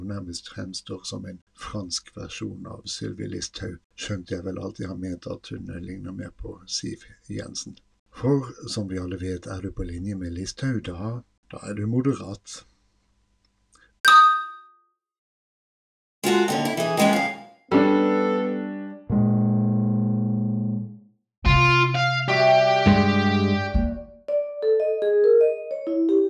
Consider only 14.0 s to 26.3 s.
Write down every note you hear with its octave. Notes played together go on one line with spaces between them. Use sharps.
D#6 G6
G#3 F4 F#4 A4
D#2 D3 C#4
E4
E3 G#4
D#3 E3 G#3 B3 C#4
F#2 F5
G3 B3 C#4 D4 A4
A#2 G#3
C3 F4
F5
G3 F#4 G4 E5
G2 G#3
A#3
D5
A4
D#5
G#4
A#4
D#5
C#5
E4
G4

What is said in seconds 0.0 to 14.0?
og nærmest fremstår som en fransk versjon av Sylvi Listhaug, skjønt jeg vel alltid har ment at hun ligner mer på Siv Jensen. For som vi alle vet, er du på linje med Listhaug, da, da er du moderat.